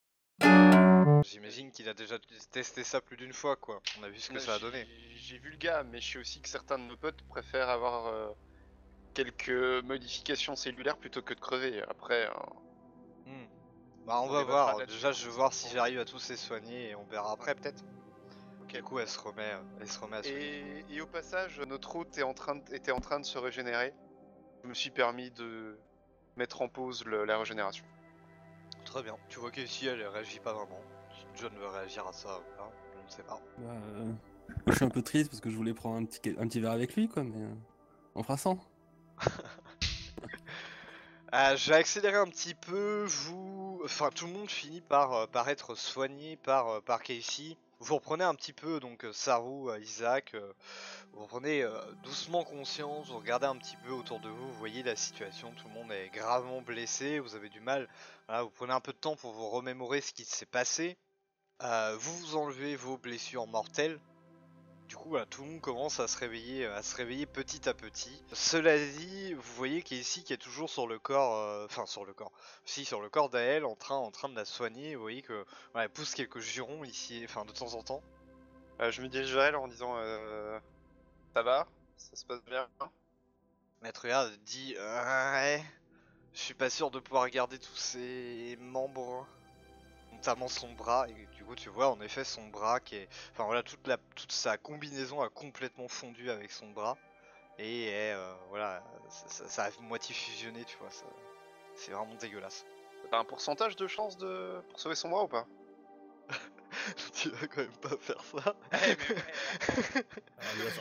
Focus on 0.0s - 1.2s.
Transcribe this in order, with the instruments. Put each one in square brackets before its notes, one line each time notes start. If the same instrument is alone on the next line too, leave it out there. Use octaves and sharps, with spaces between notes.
[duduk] F#3 [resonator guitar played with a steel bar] A#3 D4 G#4
[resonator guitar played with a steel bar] F#2
[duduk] D3